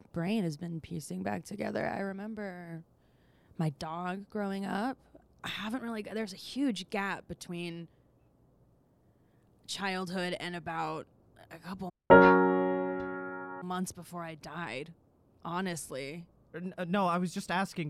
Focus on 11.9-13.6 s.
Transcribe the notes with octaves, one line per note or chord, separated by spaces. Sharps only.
F#3 C#4 A#4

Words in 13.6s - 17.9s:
months before I died. Honestly, uh, No, I was just asking